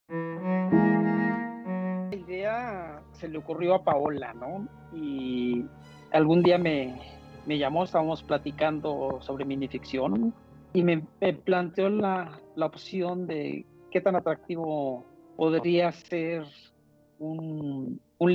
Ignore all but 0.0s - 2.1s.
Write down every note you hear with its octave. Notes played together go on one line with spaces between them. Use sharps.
E3
F#3
E3 G#3 A#3
A#3
F#3